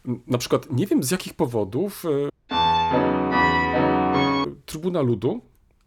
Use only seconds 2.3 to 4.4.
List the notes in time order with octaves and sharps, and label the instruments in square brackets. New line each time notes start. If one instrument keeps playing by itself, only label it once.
[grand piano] E2 [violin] A5
[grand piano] C#3 F#3 B3 D#4
[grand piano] E2 [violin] B5
[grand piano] C#3 F#3 B3 D#4
[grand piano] C#3 [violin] C#6